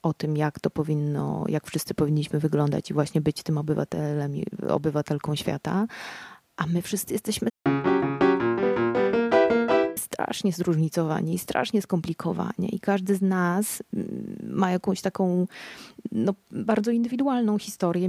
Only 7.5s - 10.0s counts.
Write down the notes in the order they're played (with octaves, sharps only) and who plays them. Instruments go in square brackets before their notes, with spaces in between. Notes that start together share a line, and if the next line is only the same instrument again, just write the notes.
[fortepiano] C#3
F#3 C#4 G4
C#3
F#3 C#4 G4
A#2
G3
B3
A#2
G3 B3
A#3
E4 G4 B4 E5
A#3
E4 G4 B4 E5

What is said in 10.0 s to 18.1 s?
strasznie zróżnicowani, strasznie skomplikowani. I każdy z nas mm, ma jakąś taką no, bardzo indywidualną historię,